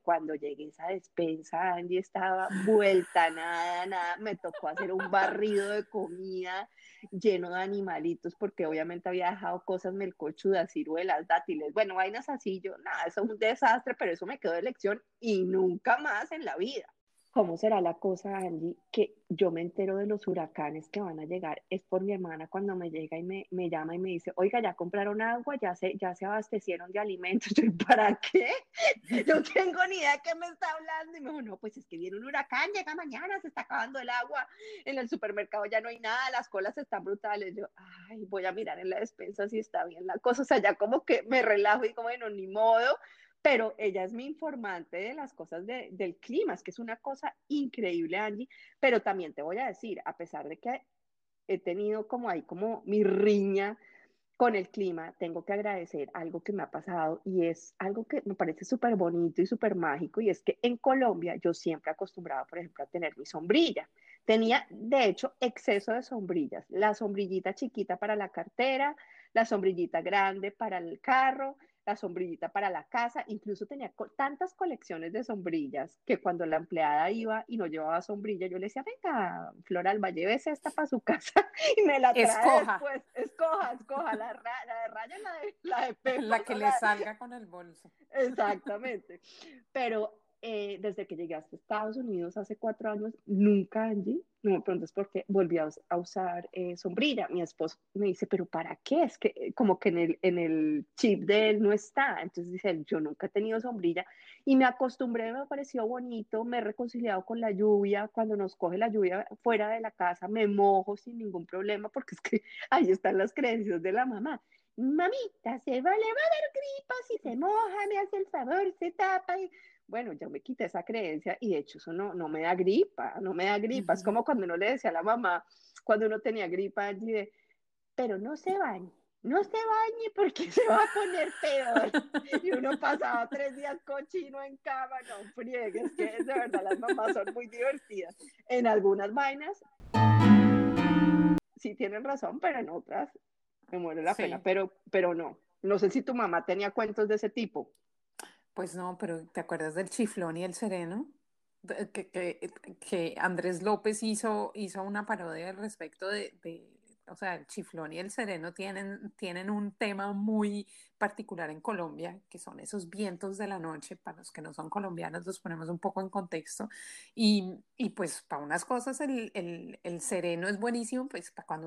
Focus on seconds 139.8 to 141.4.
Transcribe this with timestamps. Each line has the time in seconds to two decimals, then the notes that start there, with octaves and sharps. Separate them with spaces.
139.94 A2 D#4 D#5 A5
140.20 G#3 B3 C#4 E4
140.76 F3 D4 D#4